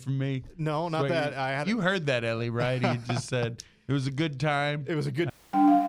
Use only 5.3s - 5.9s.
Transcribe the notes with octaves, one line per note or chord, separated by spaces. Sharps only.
G3 D4 G5
F5